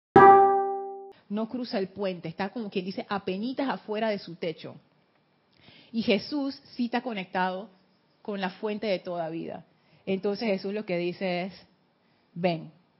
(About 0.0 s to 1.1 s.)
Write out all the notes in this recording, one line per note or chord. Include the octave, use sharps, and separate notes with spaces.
G4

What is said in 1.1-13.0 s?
no cruza el puente, está como quien dice, apenitas afuera de su techo. Y Jesús sí está conectado con la fuente de toda vida. Entonces Jesús lo que dice es, ven,